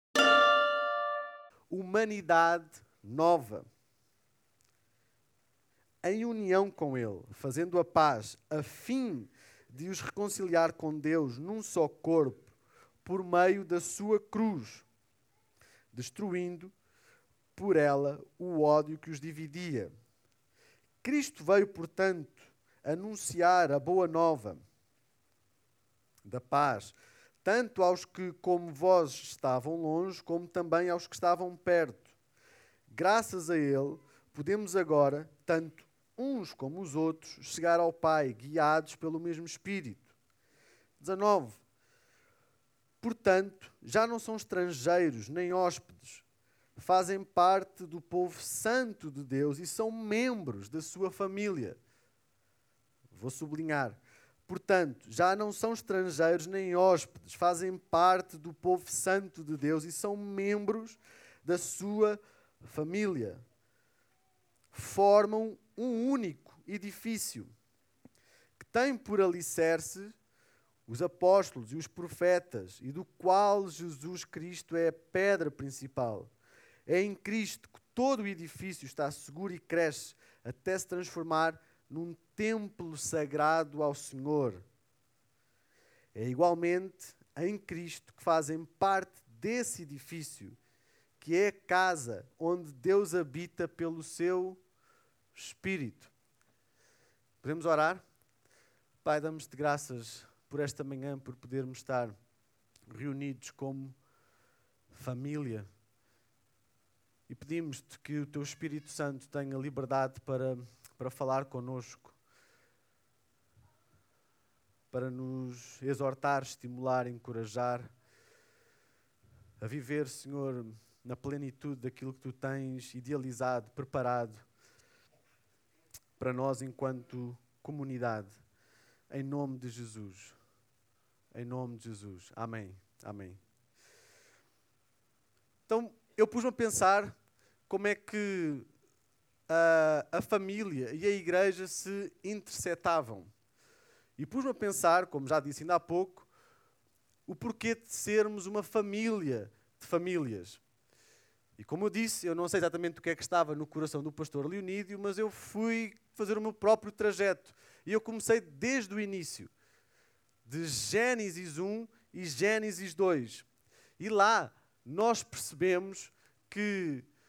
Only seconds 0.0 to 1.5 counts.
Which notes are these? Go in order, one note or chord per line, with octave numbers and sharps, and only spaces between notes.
D5 F5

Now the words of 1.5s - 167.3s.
humanidade nova. Em união com Ele, fazendo a paz, a fim de os reconciliar com Deus num só corpo, por meio da sua cruz, destruindo por ela o ódio que os dividia. Cristo veio, portanto, anunciar a boa nova da paz, tanto aos que, como vós, estavam longe, como também aos que estavam perto. Graças a Ele, podemos agora, tanto uns como os outros, chegar ao Pai, guiados pelo mesmo Espírito. 19. Portanto, já não são estrangeiros nem hóspedes fazem parte do povo santo de Deus e são membros da sua família. Vou sublinhar. Portanto, já não são estrangeiros nem hóspedes, fazem parte do povo santo de Deus e são membros da sua família. Formam um único edifício que tem por alicerce os apóstolos e os profetas e do qual Jesus Cristo é a pedra principal. É em Cristo que todo o edifício está seguro e cresce até se transformar num templo sagrado ao Senhor. É igualmente em Cristo que fazem parte desse edifício, que é a casa onde Deus habita pelo seu Espírito. Podemos orar? Pai, damos-te graças por esta manhã, por podermos estar reunidos como família. E pedimos-te que o teu Espírito Santo tenha liberdade para, para falar conosco, para nos exortar, estimular, encorajar a viver, Senhor, na plenitude daquilo que tu tens idealizado, preparado para nós enquanto comunidade. Em nome de Jesus. Em nome de Jesus. Amém. Amém. Então, eu pus-me a pensar como é que a, a família e a igreja se intersetavam. E pus-me a pensar, como já disse ainda há pouco, o porquê de sermos uma família de famílias. E como eu disse, eu não sei exatamente o que é que estava no coração do pastor Leonídio, mas eu fui fazer o meu próprio trajeto. E eu comecei desde o início, de Gênesis 1 e Gênesis 2. E lá nós percebemos que